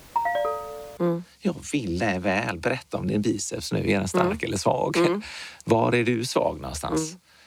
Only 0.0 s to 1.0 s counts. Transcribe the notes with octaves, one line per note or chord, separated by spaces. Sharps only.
A#5
F5
D5
A4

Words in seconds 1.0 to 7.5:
Mm. Jag vill dig väl. Berätta om din biceps nu. Är den stark mm. eller svag? Mm. Var är du svag någonstans?